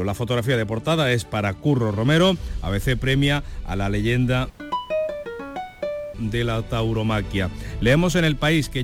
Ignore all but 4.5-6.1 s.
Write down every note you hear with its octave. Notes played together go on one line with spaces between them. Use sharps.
D4
B5
D#5
D5
A#4
C#4
F#5
D5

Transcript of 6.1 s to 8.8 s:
de la tauromaquia. Leemos en el país que